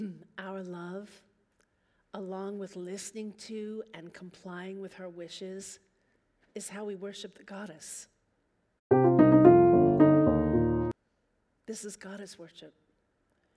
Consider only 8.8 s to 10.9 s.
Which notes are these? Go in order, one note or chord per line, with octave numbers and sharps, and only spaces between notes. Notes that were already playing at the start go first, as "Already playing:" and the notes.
C3 G4
F4
C2 D#4
D#4
F2 F4
G1
D3 D#4
D#2
A#2